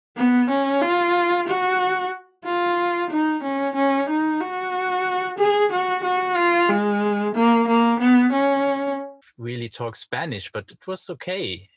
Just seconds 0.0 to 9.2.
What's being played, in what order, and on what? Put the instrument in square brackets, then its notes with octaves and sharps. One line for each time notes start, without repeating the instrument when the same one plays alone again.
[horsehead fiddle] B3
C#4
F4
F#4
F4
D#4
C#4
C#4
D#4
F#4
G#4
F#4
F#4
F4
G#3
A#3
A#3
B3
C#4